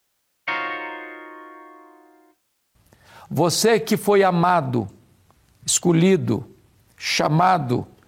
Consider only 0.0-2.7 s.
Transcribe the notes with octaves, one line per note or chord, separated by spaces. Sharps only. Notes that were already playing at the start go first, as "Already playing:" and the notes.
D#4 F4 F#4 A#4 C5 C#5